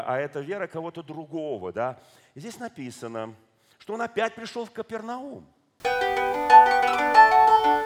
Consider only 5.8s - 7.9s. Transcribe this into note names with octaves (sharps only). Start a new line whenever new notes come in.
B3 G5
G4
B3
D4
B3 A5
G4 C#6
B3
E6
D6
D4
A3 A5
F#4
A4
D4